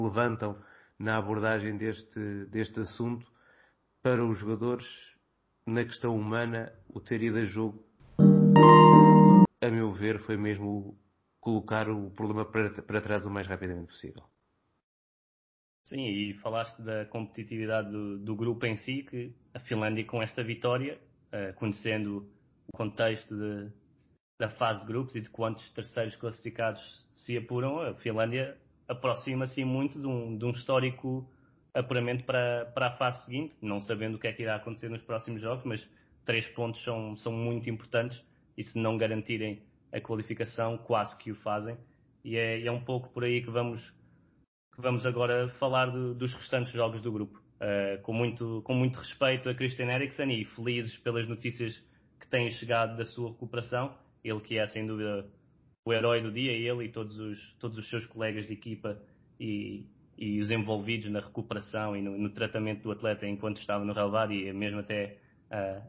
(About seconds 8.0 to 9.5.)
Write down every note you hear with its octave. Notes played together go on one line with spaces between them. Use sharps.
D#3 G3 A#3 D4
D#3 G3 D4 F4 A#5
C6
A#5
D#3 G3 A#3 D#4
F3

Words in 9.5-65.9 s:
a meu ver, foi mesmo colocar o problema para, para trás o mais rapidamente possível. Sim, e falaste da competitividade do, do grupo em si, que a Finlândia com esta vitória, uh, conhecendo o contexto de, da fase de grupos e de quantos terceiros classificados se apuram, a Finlândia aproxima-se muito de um, de um histórico apuramento para, para a fase seguinte, não sabendo o que é que irá acontecer nos próximos jogos, mas três pontos são, são muito importantes e se não garantirem a qualificação, quase que o fazem. E é, é um pouco por aí que vamos, que vamos agora falar dos restantes jogos do grupo. Uh, com, muito, com muito respeito a Christian Eriksen e felizes pelas notícias que têm chegado da sua recuperação. Ele que é sem dúvida o herói do dia, ele e todos os, todos os seus colegas de equipa e, e os envolvidos na recuperação e no, no tratamento do atleta enquanto estava no relevado e mesmo até uh,